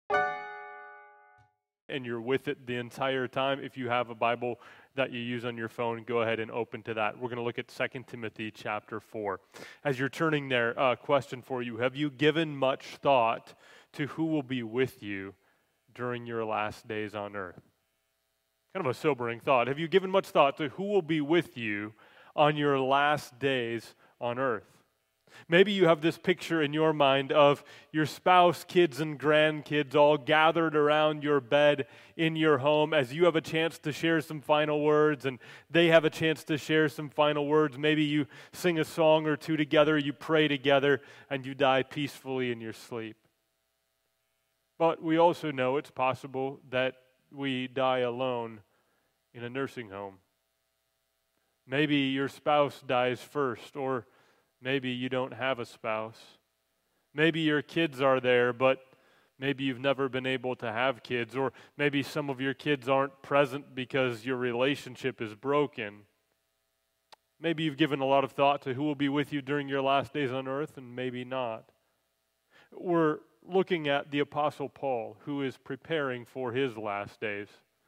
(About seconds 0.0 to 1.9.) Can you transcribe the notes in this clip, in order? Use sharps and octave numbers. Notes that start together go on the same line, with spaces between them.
G#4 D5 F#5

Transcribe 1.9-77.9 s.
and you're with it the entire time. If you have a Bible that you use on your phone, go ahead and open to that. We're going to look at 2 Timothy chapter 4. As you're turning there, a uh, question for you Have you given much thought to who will be with you during your last days on earth? Kind of a sobering thought. Have you given much thought to who will be with you on your last days on earth? Maybe you have this picture in your mind of your spouse, kids, and grandkids all gathered around your bed in your home as you have a chance to share some final words and they have a chance to share some final words. Maybe you sing a song or two together, you pray together, and you die peacefully in your sleep. But we also know it's possible that we die alone in a nursing home. Maybe your spouse dies first, or maybe you don't have a spouse. Maybe your kids are there, but maybe you've never been able to have kids, or maybe some of your kids aren't present because your relationship is broken. Maybe you've given a lot of thought to who will be with you during your last days on earth, and maybe not. We're looking at the Apostle Paul, who is preparing for his last days.